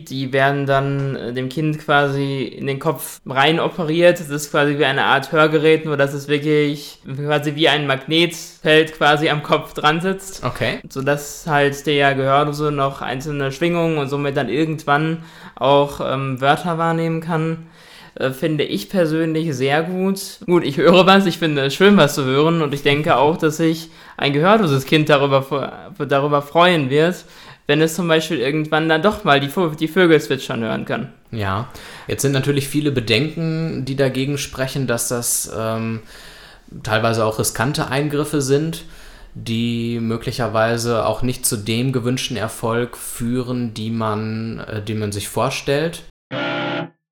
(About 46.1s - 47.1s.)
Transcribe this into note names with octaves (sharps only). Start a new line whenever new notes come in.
C3 E3 D4 F4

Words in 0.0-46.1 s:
die werden dann äh, dem Kind quasi in den Kopf rein operiert. Das ist quasi wie eine Art Hörgerät, nur dass es wirklich quasi wie ein Magnetfeld quasi am Kopf dran sitzt. Okay. Sodass halt der Gehörlose noch einzelne Schwingungen und somit dann irgendwann auch ähm, Wörter wahrnehmen kann. Äh, finde ich persönlich sehr gut. Gut, ich höre was, ich finde es schön, was zu hören und ich denke auch, dass sich ein gehörloses Kind darüber, darüber freuen wird, wenn es zum Beispiel irgendwann dann doch mal die, die Vögel zwitschern hören kann. Ja, jetzt sind natürlich viele Bedenken, die dagegen sprechen, dass das ähm, teilweise auch riskante Eingriffe sind die möglicherweise auch nicht zu dem gewünschten Erfolg führen, die man, äh, den man sich vorstellt.